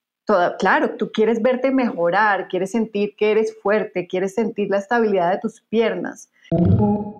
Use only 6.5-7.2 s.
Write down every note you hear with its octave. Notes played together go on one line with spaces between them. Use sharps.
E3
F3
G2
A#2
G#3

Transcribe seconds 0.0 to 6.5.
toda, claro, tú quieres verte mejorar, quieres sentir que eres fuerte, quieres sentir la estabilidad de tus piernas?